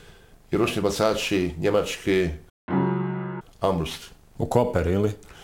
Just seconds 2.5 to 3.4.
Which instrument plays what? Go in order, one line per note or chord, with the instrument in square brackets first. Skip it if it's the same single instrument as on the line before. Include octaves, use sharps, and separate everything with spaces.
[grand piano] C#2 C#3 F#3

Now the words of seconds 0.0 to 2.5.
i ručni bacači njemački